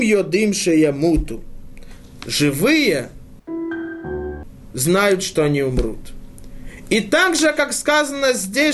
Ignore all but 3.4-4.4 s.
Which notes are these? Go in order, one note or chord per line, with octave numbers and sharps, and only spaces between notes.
E4
G6
D2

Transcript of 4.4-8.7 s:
знают, что они умрут. И так же, как сказано здесь,